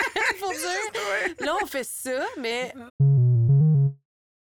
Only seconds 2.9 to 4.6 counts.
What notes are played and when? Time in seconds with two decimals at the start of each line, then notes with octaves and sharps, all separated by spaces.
3.00 C#3
3.18 B2
3.35 A#2
3.48 C#3
3.61 D#3
3.75 C#3